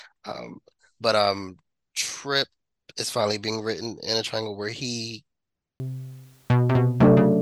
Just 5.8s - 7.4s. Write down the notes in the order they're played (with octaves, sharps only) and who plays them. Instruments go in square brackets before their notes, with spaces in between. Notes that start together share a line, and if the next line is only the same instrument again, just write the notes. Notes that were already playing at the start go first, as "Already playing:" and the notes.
Already playing: [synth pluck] C3
B2
C3
B2
[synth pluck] C3 [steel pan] F#3 A3 D4
[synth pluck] C#3